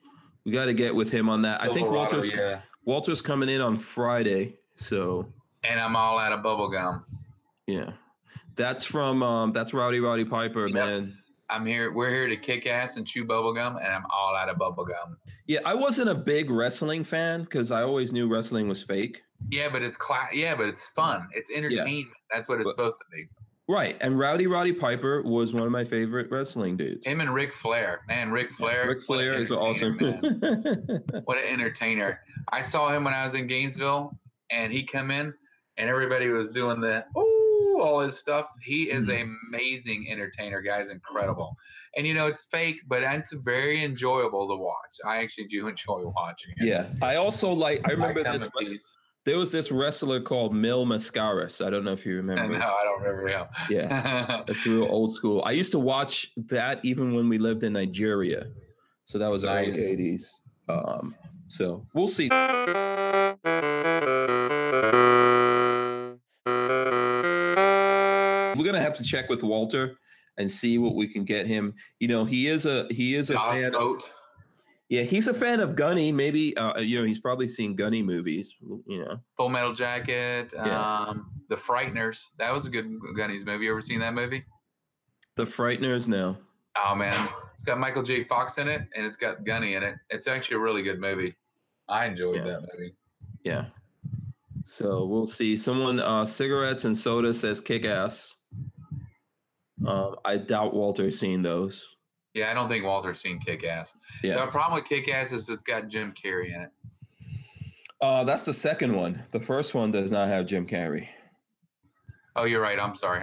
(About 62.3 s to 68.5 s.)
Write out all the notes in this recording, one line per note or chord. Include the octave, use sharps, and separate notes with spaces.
C4
C4
B3
F3
G3
G3
G3
E3
D3
E3
D3
C3
B2
D3
C3
A2
B2
B2
C3
C3
B2
F3
G3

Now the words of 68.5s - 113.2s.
We're gonna have to check with Walter and see what we can get him. You know, he is a he is a fan. Boat. Yeah, he's a fan of Gunny. Maybe uh, you know he's probably seen Gunny movies. You know, Full Metal Jacket. Yeah. Um, the Frighteners. That was a good Gunny's movie. You ever seen that movie? The Frighteners. No, Oh man, it's got Michael J. Fox in it, and it's got Gunny in it. It's actually a really good movie. I enjoyed Yeah. that movie. yeah. So we'll see. Someone uh, cigarettes and soda says kick ass. Uh, I doubt Walter's seen those. Yeah, I don't think Walter's seen Kick Ass. Yeah. The problem with Kick Ass is it's got Jim Carrey in it. Uh, that's the second one. The first one does not have Jim Carrey. Oh, you're right. I'm sorry.